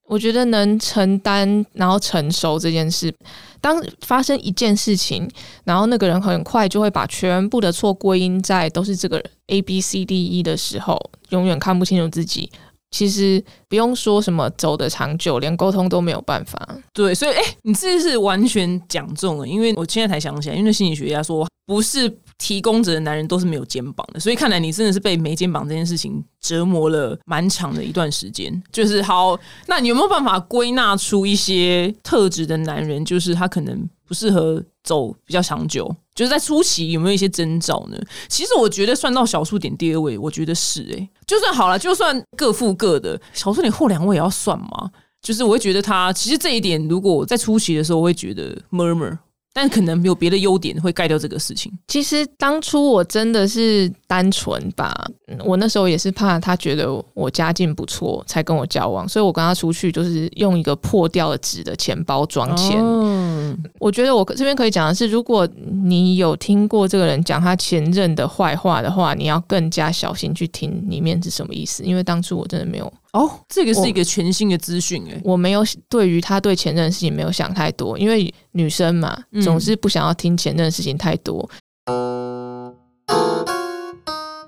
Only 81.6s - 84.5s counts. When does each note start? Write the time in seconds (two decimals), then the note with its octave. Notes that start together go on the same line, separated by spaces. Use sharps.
81.88 B2
83.09 E3 A3 A#3 F4 F#4 G#4
83.47 F4 F#4 C#5
84.07 D#4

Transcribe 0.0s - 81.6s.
我觉得能承担，然后成熟这件事，当发生一件事情，然后那个人很快就会把全部的错归因在都是这个 A B C D E 的时候，永远看不清楚自己。其实不用说什么走得长久，连沟通都没有办法。对，所以哎，你这是完全讲中了，因为我现在才想起来，因为心理学家说不是提供者的男人都是没有肩膀的，所以看来你真的是被没肩膀这件事情折磨了蛮长的一段时间。就是好，那你有没有办法归纳出一些特质的男人，就是他可能不适合走比较长久？就是在初期有没有一些征兆呢？其实我觉得算到小数点第二位，我觉得是哎，就算好了，就算各付各的，小数点后两位也要算吗？就是我会觉得他其实这一点，如果在初期的时候，我会觉得 murmur。但可能没有别的优点会盖掉这个事情。其实当初我真的是单纯吧，我那时候也是怕他觉得我家境不错才跟我交往，所以我跟他出去就是用一个破掉了纸的钱包装钱。我觉得我这边可以讲的是，如果你有听过这个人讲他前任的坏话的话，你要更加小心去听里面是什么意思，因为当初我真的没有。哦，这个是一个全新的资讯诶，我没有对于他对前任的事情没有想太多，因为女生嘛，总是不想要听前任的事情太多。